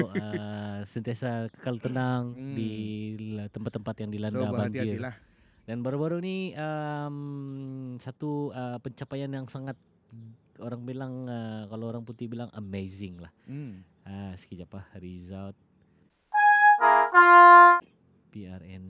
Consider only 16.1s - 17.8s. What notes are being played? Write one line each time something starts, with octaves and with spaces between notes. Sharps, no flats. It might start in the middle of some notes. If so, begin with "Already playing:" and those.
G#5
A#3 E4 G#4 A#4
F4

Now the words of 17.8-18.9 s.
PRN